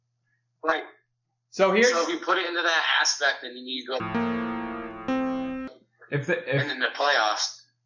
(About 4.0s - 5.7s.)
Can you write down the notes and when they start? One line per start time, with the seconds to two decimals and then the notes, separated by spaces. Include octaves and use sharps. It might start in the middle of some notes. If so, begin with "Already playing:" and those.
Already playing: A2 F3
4.15 A#3
5.08 C4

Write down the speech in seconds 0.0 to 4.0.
Right. So here's So if you put it into that aspect, and then you need to